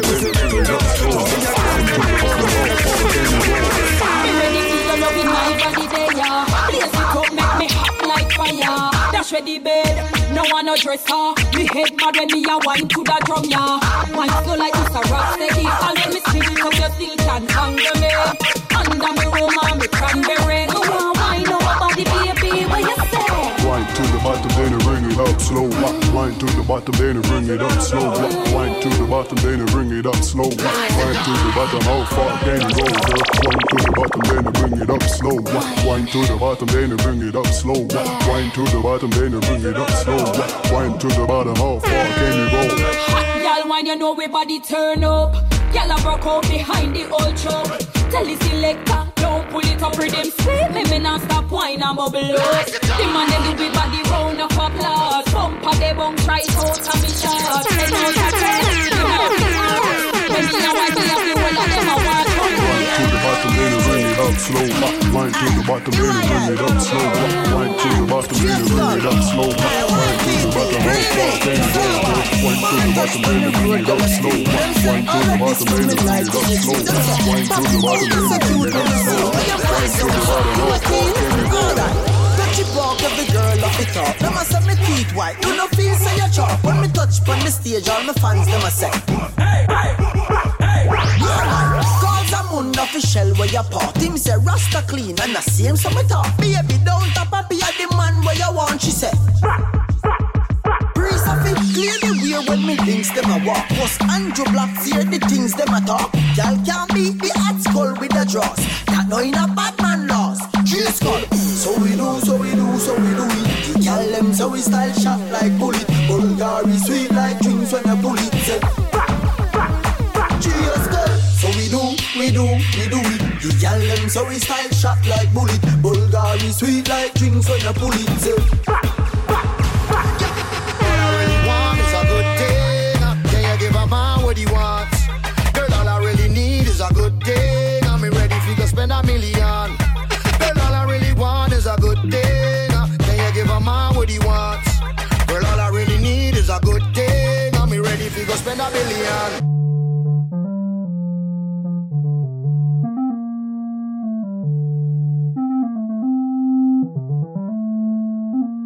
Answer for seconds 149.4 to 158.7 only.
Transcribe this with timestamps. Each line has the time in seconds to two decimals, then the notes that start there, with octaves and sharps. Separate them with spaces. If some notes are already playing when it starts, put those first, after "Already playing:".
Already playing: D3
150.04 D3
150.32 F3
150.44 G3
150.85 F3
151.64 F3
151.91 D3
152.03 D3
152.23 C3
152.44 D3
152.83 A#3
152.97 C4
153.10 A#3
154.03 A3
154.23 G3
154.43 D3
155.36 C4
155.50 C4
155.63 A#3
155.76 A3
155.89 A3
156.02 C4
156.83 E3
156.95 C3
157.09 D3
157.22 E3
157.35 G3
157.48 A3
158.33 C4
158.41 A#3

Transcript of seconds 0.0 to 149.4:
Chisel Me. Dash ready bed, no one no dresser. Me head mad when me a wine to the drum, yeah. Wine slow like this a rock steady. All when me spin you still can under me. Under me room and me cranberry. Slow. Wine to the bottom, then bring it up slow. Wine to the bottom, then bring it up slow. Wine to the bottom, how far can you go? Wine to the bottom, then bring it up slow. Wine to the bottom, then bring it up slow. Wine to the bottom, then bring it up slow. Wine to the bottom, how far can you go? Hot gal when you know we body turn up. Gal a broke out behind the old truck. Tell the selector, don't pull it up rhythm sweet. Me me not stop wine and bubble up. The man they do we body round. Bumper they bump right out of me ten, you know hard. When me a wine, me a feel all of them a. Wine to the bottom, then you bring it up slow. Wine to the bottom, then you bring it up slow. Wine to the bottom, then you bring it up slow. Wine to the bottom, how far can you go, girl? Wine to the bottom, then you bring it up slow. Wine to the bottom, then you bring it up slow. Wine to the bottom, then you bring it up slow. The stage, all my fans them a say. Calls a moon official where you part. Him say Rasta clean and the same so me talk. Baby don't tap a be the man where you want. She say. Breeze of it clear the way when me links them a walk. Was Andrew Black hear the things them a talk. Y'all can't beat the hot skull with the draws. That no in a bad man laws. Drill skull. So we do, so we do, so we do it. Gal them so we style shot like bullet. Bulgari sweet like drinks when you pull it Say girl So we do, we do, we do it. The gal them so we style shot like bullet. Bulgari sweet like drinks when you pull it Say spend a billion.